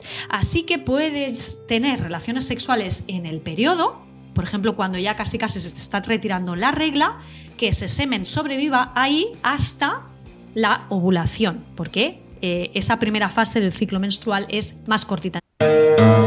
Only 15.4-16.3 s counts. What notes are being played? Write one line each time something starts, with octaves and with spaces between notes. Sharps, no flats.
D#3
A2